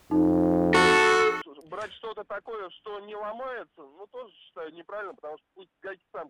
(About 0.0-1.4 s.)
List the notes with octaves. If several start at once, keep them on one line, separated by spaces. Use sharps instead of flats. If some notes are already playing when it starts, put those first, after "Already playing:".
F2 D#4
F#4 A4